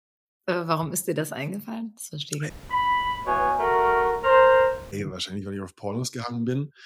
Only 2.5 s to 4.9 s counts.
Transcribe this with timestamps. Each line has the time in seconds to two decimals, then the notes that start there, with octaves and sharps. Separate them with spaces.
2.71 B5
3.27 B2 E3 C#5 G#5
3.59 A3 F#4 A#4
4.24 A#4 C5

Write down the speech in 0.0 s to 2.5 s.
Äh, warum ist dir das eingefallen? Das verstehe ich.